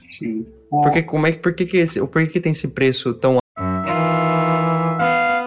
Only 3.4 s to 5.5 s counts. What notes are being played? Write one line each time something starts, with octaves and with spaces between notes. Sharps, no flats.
F#2 E5
D#3 E3 F4
B3 F5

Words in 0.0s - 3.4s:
Sim. Por que, como é, por que, que, esse, por que, que tem esse preço tão